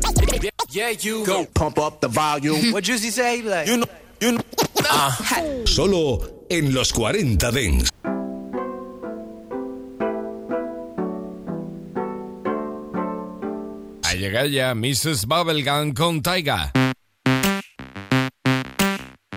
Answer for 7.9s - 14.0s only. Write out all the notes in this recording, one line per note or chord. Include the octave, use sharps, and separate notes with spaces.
G3 C4 E4
B3 F#4 C5
A3 E4 B4
C4 G4 B4
A3 E4 G4 B4
B3 E4 B4
F#3 A3 D4 F#4
E3 G3 B3
G3 B3 F#4 A4
A3 D4 F#4 C5
F#3 A3 D4 A4 C5
A3 D4 G4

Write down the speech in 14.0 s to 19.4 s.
A llegar ya Mrs. Bubblegum con Taiga.